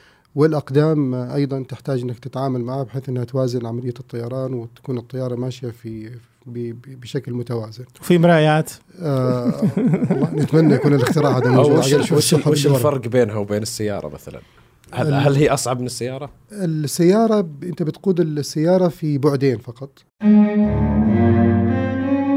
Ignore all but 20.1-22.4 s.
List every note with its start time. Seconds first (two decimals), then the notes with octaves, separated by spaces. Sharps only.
20.21 G#3
20.63 D2 A2
21.05 G2 A#2
21.68 C4
22.02 C#4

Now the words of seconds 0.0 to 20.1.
والأقدام آه، أيضا تحتاج إنك تتعامل معها بحيث إنها توازن عملية الطيران وتكون الطيارة ماشية في بشكل متوازن. وفي مرايات آه نتمنى يكون الاختراع هذا موجود وش, عشان نشوف وش, وش. الفرق بينها وبين السيارة مثلا؟ هل, هل هي أصعب من السيارة؟ السيارة ب- أنت بتقود السيارة في بعدين فقط